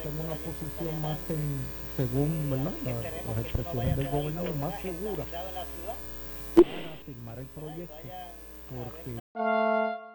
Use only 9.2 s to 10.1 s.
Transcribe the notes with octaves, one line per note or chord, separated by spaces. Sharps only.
A3 F5